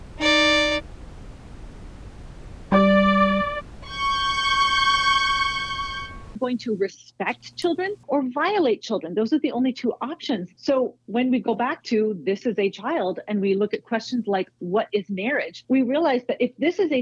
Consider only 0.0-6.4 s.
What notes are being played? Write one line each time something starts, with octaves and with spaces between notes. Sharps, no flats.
D#4 D5
G3 D5
C#6 G6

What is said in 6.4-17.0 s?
going to respect children or violate children. Those are the only two options. So when we go back to this is a child and we look at questions like what is marriage, we realize that if this is a